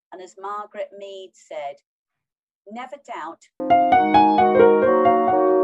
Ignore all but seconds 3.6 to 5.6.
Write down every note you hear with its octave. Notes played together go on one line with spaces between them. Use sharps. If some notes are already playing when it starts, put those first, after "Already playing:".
Already playing: F3 C4 D#4
F5
D#3 G#3 D#4 F#4 F#5
G#5
D#3 G#3 D#4 F#4 F#5
C5
A#4
F#3 A#3 D#4 F#4 C5
F5
F#3 A#3 D#4 F#4 F#5